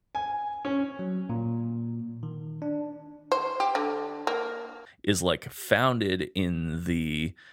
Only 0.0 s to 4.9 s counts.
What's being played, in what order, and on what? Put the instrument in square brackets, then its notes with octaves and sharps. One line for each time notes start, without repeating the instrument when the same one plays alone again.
[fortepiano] G#5
C#4
[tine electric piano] F#3
A#2
D#3
D4
[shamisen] C5
G4
D3
A#3